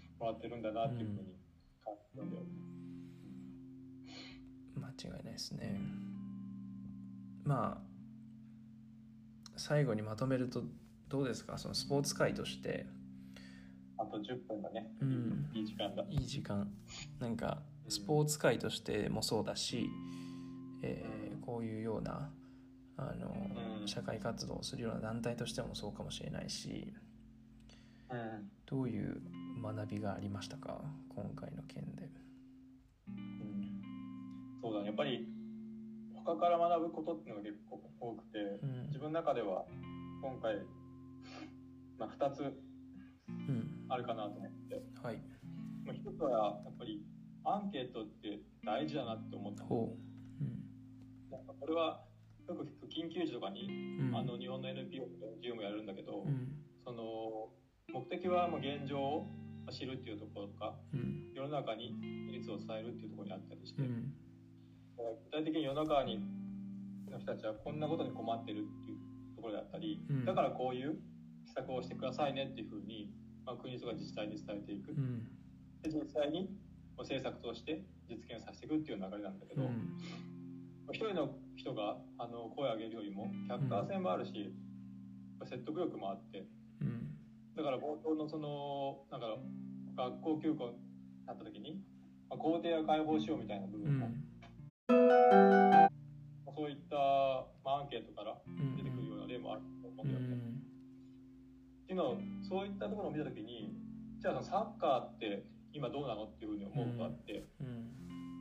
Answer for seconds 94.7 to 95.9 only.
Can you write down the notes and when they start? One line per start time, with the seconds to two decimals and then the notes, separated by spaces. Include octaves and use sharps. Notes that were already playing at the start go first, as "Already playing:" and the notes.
94.89 B3 E5
95.10 F#5
95.31 G3 G5
95.51 F#5
95.72 E3 G5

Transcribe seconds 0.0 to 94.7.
もらってるんだなっていうふうに感じるんだよね。間違いないですね。まあ最後にまとめるとどうですか？そのスポーツ界として。あと10分だね。うん。いい時間だ。いい時間。なんかスポーツ界としてもそうだし、えーうんこういうようなあの、うん。社会活動をするような団体としてもそうかもしれないし。うん。どういう学びがありましたか？今回の件で。うん。そうだね。やっぱり他から学ぶことっていうのが結構多くて、ん。自分の中では今回、まあ、2つ うん。あるかなと思って。はい。まあ一つはやっぱりアンケートって大事だなって思ったほう。うん。なんかこれはよく聞く緊急時とかに、うん。あの日本の NPO とか NGO もやるんだけど、うん。その目的はもう現状を知るっていうところとかうん。世の中に事実を伝えるっていうところにあったりして、うん具体的に世の中にの人たちはこんなことに困ってるっていうところであったり、うん。だからこういう施策をしてくださいねっていうふうに、まあ、国とか自治体に伝えていく、うん。で実際に政策として実現させていくっていう流れなんだけど、うん。一人の人があの声を上げるよりも客観性もあるし、説得力もあってうん。だから冒頭のそのなんか学校休校になった時に、まあ、校庭を解放しようみたいな部う分も、